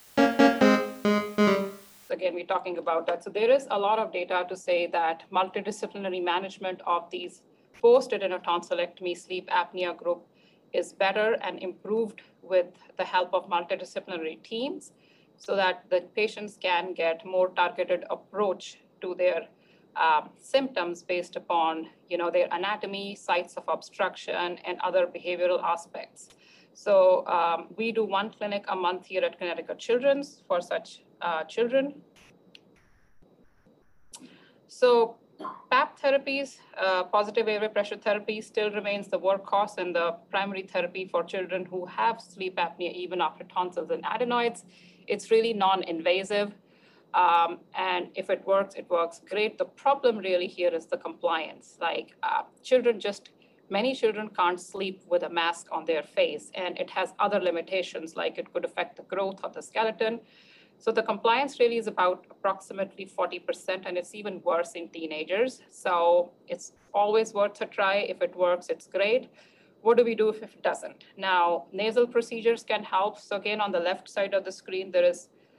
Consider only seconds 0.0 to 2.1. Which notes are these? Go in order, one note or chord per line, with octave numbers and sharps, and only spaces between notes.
A#3 C#4
A#3 C#4
G#3 C4
G#3
G#3
G3